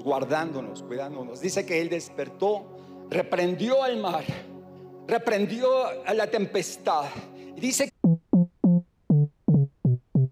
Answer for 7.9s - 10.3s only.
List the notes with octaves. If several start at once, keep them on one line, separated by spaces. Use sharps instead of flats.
E3
F3
F3
D3
D3
C#3
B2
C3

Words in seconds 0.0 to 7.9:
guardándonos, cuidándonos. Dice que Él despertó, reprendió al mar, reprendió a la tempestad. Dice